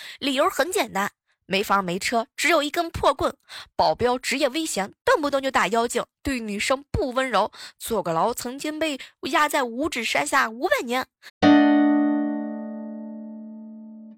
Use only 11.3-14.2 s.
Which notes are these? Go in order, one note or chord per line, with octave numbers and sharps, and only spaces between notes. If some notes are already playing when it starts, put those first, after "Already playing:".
A3 D4 D5 D#5 F#5